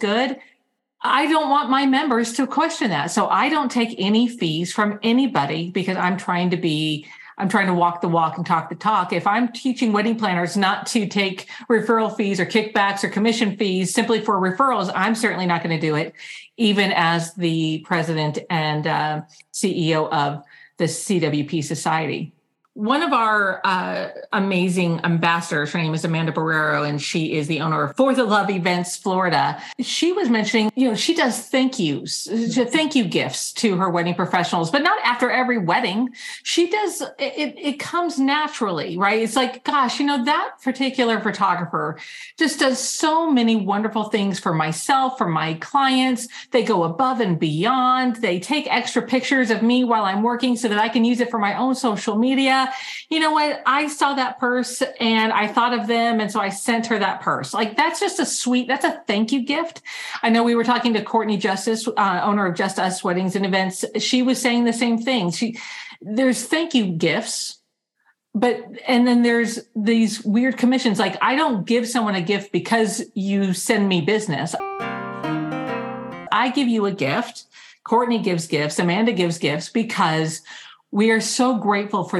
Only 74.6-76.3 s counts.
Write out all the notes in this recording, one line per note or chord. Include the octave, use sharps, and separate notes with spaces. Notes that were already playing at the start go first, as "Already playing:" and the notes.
Already playing: G4
C3 G3 A#3
G2 D#3 A#3 D#4
C4
C3 G3 A#3
F3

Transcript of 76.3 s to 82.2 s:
i give you a gift courtney gives gifts amanda gives gifts because we are so grateful for